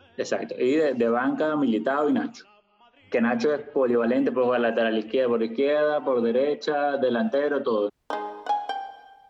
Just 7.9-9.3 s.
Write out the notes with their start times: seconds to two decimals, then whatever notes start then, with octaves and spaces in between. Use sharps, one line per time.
8.10 G#3 D#4
8.46 F#5 G#5
8.69 G5